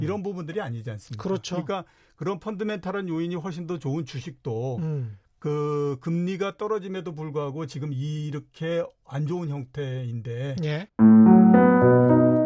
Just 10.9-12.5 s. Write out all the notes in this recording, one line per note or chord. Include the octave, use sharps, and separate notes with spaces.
A2
F#3
B3
B2
D#4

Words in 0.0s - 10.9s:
이런 부분들이 아니지 않습니까? 그렇죠. 그러니까 그런 펀드멘탈한 요인이 훨씬 더 좋은 주식도 음. 그 금리가 떨어짐에도 불구하고 지금 이렇게 안 좋은 형태인데 예.